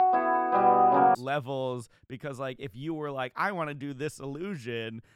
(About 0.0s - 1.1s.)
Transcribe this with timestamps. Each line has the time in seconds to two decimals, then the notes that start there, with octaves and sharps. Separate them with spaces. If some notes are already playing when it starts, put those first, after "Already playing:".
Already playing: F#4
0.13 B3 E4 A4
0.52 B2 G3 B3
0.92 C#3 F#3 A#3